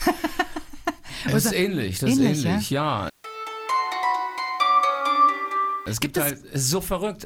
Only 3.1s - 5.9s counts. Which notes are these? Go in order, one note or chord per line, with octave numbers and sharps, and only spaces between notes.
A4
A4
F#4 C6
F#4
B5
F#4
F#4 C6
C#4 D6
C#4 D#6
D4 D6
G4
G4